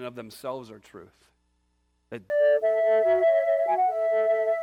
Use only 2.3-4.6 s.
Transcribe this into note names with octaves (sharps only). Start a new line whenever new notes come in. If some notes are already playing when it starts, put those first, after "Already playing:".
Already playing: D5
A4
A4 E5
A4
F#4
C#5
C#5
F#4 G#5
F#5
A4 E5
A4
A4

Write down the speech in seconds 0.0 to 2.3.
and of themselves are truth, that